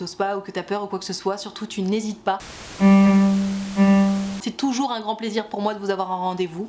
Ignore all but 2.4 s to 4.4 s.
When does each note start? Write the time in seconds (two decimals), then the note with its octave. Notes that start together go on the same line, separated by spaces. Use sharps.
2.80 G3
3.76 G3